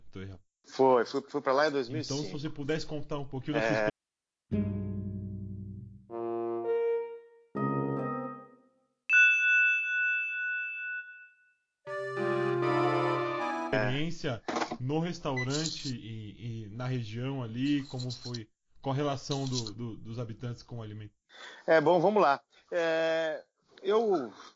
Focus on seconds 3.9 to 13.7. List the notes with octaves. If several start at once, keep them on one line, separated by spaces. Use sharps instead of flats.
B1 G2 G#3
A#2
A#4
C#2 C3 G#3 A#4 D#5
B3 C4 D#5
F#6 E7
C3 D5
G3 G#3 F4
G#2 D4 D#4 A4 D5 B5
B3 E4 G#5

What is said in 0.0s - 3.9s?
Tô errado. Foi, fui, fui pra lá em Então, 2005. se você pudesse contar um pouquinho da sua É.